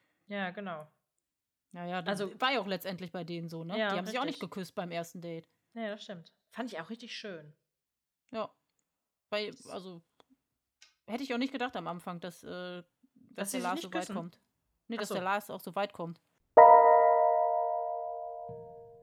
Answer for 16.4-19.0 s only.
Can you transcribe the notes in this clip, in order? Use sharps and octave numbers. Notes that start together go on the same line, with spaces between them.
A#4 D#5 F5 A#5 B5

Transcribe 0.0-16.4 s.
Ja, genau. Ja, ja, das Also- war ja auch letztendlich bei denen so, ne? Ja, die haben sich auch nicht richtig. geküsst beim ersten Date. Ja, das stimmt. Fand ich auch richtig schön. Ja. Bei, also, hätte ich auch nicht gedacht am Anfang, dass, äh, Dass dass, der Lars so weit küssen? kommt. Nee, Ach dass so. der Lars auch so weit kommt.